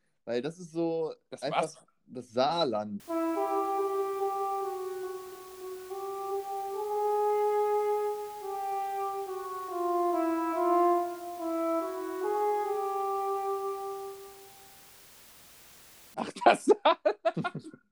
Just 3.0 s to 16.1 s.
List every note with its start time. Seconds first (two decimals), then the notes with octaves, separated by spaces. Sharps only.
3.09 E4
3.37 G4
3.79 G4
4.21 G4
4.64 F#4
5.06 F#4
5.34 F#4
5.63 F#4
5.91 G4
6.32 G4
6.75 G#4
8.44 G4
9.28 F#4
9.70 F4
10.13 E4
10.55 F4
11.39 E4
11.81 F#4
12.23 G#4
12.65 G4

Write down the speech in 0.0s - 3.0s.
Weil das ist so Das einfach was? das Saarland.